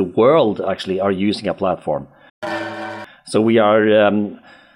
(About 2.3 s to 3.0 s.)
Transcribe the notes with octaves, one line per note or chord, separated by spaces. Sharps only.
A2
G#2